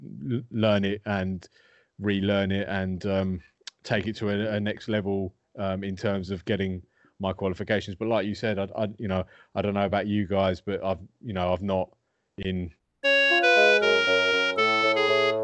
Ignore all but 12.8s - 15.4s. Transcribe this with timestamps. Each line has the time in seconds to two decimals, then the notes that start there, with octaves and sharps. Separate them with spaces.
13.04 C#4 C#5
13.29 F4
13.42 B4
13.55 G#3
13.80 F#2 A#4
14.06 F#2
14.32 F#2
14.57 A2 A4
14.83 A2
14.95 G#4
15.08 A2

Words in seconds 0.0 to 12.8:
l- learn it and relearn it and um, take it to a, a next level um, in terms of getting my qualifications. But like you said, I, I, you know, I don't know about you guys, but I've, you know, I've not in